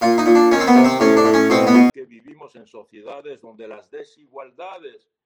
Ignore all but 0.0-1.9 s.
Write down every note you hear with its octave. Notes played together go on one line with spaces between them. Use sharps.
A#2 F4
D#4
A#2
D4
D#3 C#4
C4
B3
C3
C4
A2 C#4
D4
A2
C#4
B2 C4
B3
B2